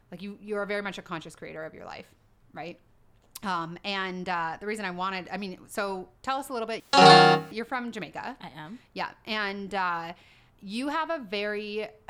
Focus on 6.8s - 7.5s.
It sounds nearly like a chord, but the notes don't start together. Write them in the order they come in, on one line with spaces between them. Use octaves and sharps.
C#4 F#3 D#3 F#4 F4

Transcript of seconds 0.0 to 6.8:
like you, you're very much a conscious creator of your life, right? Um, and uh, the reason I wanted, I mean, so tell us a little bit.